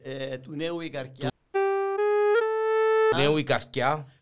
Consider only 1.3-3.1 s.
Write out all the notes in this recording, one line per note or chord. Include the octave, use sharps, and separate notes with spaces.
G4
G#4
A#4
A4